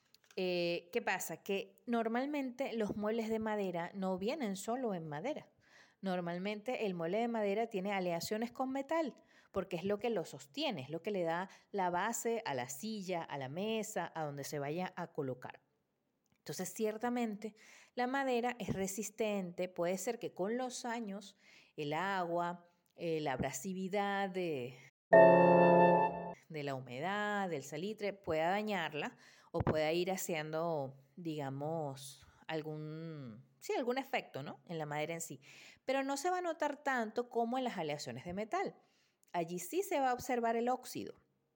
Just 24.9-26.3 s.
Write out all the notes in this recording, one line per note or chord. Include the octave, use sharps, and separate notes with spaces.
D2 C#3 F3 E5 A5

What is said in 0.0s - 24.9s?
Eh, ¿Qué pasa? Que normalmente los muebles de madera no vienen solo en madera. Normalmente el mueble de madera tiene aleaciones con metal porque es lo que lo sostiene, es lo que le da la base a la silla, a la mesa, a donde se vaya a colocar. Entonces, ciertamente, la madera es resistente, puede ser que con los años el agua, eh, la abrasividad de,